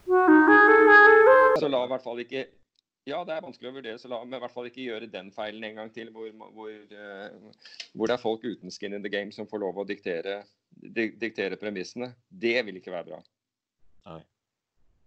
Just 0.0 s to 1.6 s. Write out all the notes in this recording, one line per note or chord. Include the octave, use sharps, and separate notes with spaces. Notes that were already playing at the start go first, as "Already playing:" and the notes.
F#4
D#4
G#4
A4
G#4
A4
C5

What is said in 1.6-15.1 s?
Så, så, la i hvert fall ikke ja, det er vanskelig å vurdere, så la meg i hvert fall ikke gjøre den feilen en gang til, hvor, hvor, uh, hvor, det er folk uten skin in the game som får lov å diktere, diktere premissene. Det vil ikke være bra. Nei.